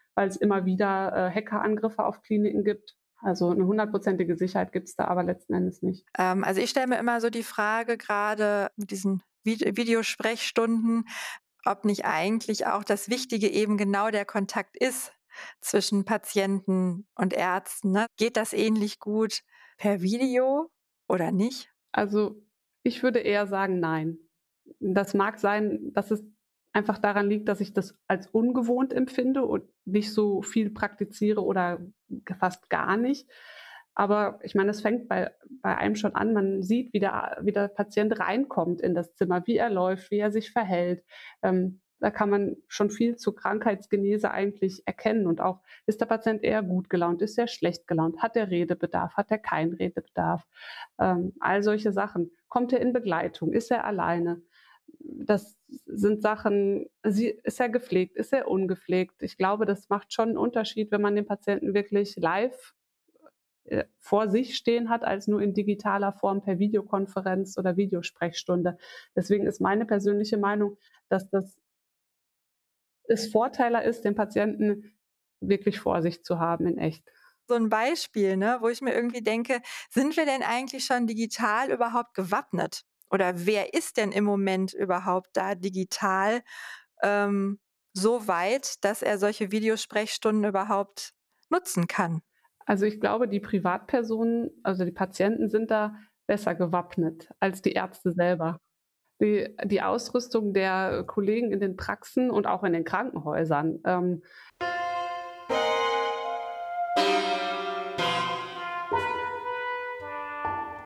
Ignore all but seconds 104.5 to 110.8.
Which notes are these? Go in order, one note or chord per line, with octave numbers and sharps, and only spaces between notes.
F4 C5
C4 A#4 D#5 F#5 G#5 C6
F5
F#3 G3 D#4
B2 F3 F4
F4
G#4 B4 A#5
B4
D4
A5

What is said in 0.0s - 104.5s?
weil es immer wieder äh, Hackerangriffe auf Kliniken gibt. Also eine hundertprozentige Sicherheit gibt es da aber letzten Endes nicht. Ähm, also ich stelle mir immer so die Frage, gerade mit diesen Videosprechstunden, ob nicht eigentlich auch das Wichtige eben genau der Kontakt ist zwischen Patienten und Ärzten. Ne? Geht das ähnlich gut per Video oder nicht? Also ich würde eher sagen, nein. Das mag sein, dass es einfach daran liegt, dass ich das als ungewohnt empfinde und nicht so viel praktiziere oder fast gar nicht. Aber ich meine, es fängt bei, bei einem schon an. Man sieht, wie der, wie der Patient reinkommt in das Zimmer, wie er läuft, wie er sich verhält. Ähm, da kann man schon viel zur Krankheitsgenese eigentlich erkennen und auch, ist der Patient eher gut gelaunt, ist er schlecht gelaunt, hat er Redebedarf, hat er keinen Redebedarf, ähm, all solche Sachen. Kommt er in Begleitung, ist er alleine? Das sind Sachen, ist er gepflegt, ist er ungepflegt? Ich glaube, das macht schon einen Unterschied, wenn man den Patienten wirklich live äh, vor sich stehen hat, als nur in digitaler Form per Videokonferenz oder Videosprechstunde. Deswegen ist meine persönliche Meinung, dass das es Vorteiler ist, den Patienten wirklich vor sich zu haben in echt. So ein Beispiel, ne, wo ich mir irgendwie denke, sind wir denn eigentlich schon digital überhaupt gewappnet? Oder wer ist denn im Moment überhaupt da digital ähm, so weit, dass er solche Videosprechstunden überhaupt nutzen kann? Also ich glaube, die Privatpersonen, also die Patienten sind da besser gewappnet als die Ärzte selber die, die Ausrüstung der Kollegen in den Praxen und auch in den Krankenhäusern ähm,